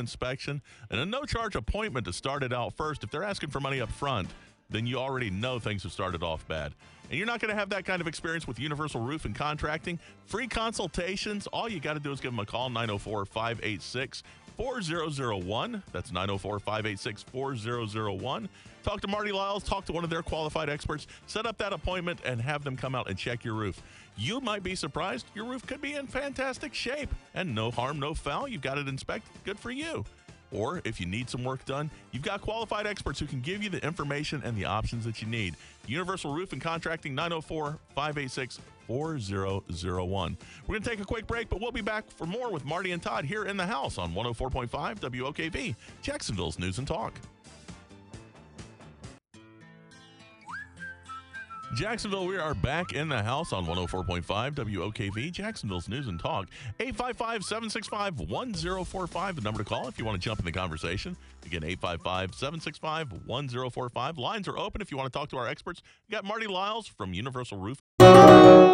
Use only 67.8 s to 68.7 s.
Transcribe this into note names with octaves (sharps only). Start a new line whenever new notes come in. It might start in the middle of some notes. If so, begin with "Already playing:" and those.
F#3 F#4
G4
D#3
F#4
F#3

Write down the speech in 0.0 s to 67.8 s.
inspection, and a no charge appointment to start it out first. If they're asking for money up front, then you already know things have started off bad. And you're not going to have that kind of experience with Universal Roof and Contracting. Free consultations. All you got to do is give them a call 904 586 4001. That's 904 586 4001. Talk to Marty Lyles, talk to one of their qualified experts, set up that appointment, and have them come out and check your roof. You might be surprised. Your roof could be in fantastic shape and no harm, no foul. You've got it inspected. Good for you. Or if you need some work done, you've got qualified experts who can give you the information and the options that you need. Universal Roof and Contracting 904 586 4001. We're going to take a quick break, but we'll be back for more with Marty and Todd here in the house on 104.5 WOKV, Jacksonville's News and Talk. Jacksonville, we are back in the house on 104.5 WOKV, Jacksonville's News and Talk. 855 765 1045, the number to call if you want to jump in the conversation. Again, 855 765 1045. Lines are open if you want to talk to our experts. You got Marty Lyles from Universal Roof